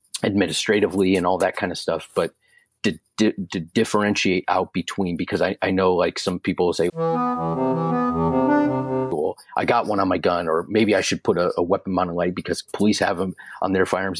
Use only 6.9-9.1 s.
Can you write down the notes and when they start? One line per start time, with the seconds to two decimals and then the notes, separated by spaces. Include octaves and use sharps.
6.95 E3
7.13 B3
7.33 E2
7.52 C3
7.70 E3
7.89 B3
8.08 E2
8.27 C3
8.46 D4
8.64 C3
8.84 C3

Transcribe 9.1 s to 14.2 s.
well, I got one on my gun, or maybe I should put a, a weapon mounted light because police have them on their firearms.